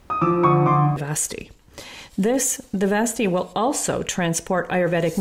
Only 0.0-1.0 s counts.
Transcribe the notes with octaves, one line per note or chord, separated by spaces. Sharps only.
D#6
F3 D6 E6
D3 C#6 D#6
D3 C6 D6